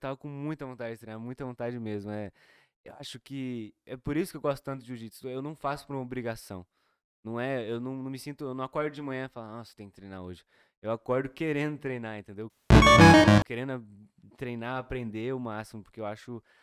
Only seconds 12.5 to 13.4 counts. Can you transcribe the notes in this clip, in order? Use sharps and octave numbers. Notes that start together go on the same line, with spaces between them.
B1 A2 D3
D5 C#6
G2 E3 G#5
D#4
G#2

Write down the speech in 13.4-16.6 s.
Querendo treinar, aprender o máximo, porque eu acho